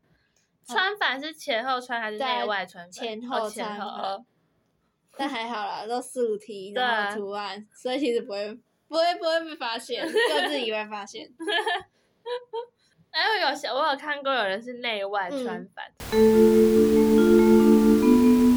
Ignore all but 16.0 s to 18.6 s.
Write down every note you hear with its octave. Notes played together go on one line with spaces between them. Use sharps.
A3 A4
F4
A3
D4
A3
F4
A3
D4
F4
B3
B3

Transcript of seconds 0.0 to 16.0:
穿反是前后穿还是内外穿？前后穿。但还好啦，都素 T， 然后图案，所以其实不会 不会不会被发现，就自己会发现。哎，我有我有看过有人是内外穿反，